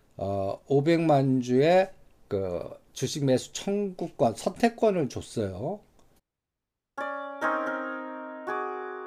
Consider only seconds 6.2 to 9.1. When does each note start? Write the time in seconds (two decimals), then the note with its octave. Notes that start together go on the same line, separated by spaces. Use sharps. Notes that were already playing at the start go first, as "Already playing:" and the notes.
6.97 C#4 D5
7.41 C4 C#4 D#4 A#4
7.66 C4 A#4
8.47 F#4 G#4 D6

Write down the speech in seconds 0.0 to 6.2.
어, 500만 주의 그 주식 매수 청구권 선택권을 줬어요.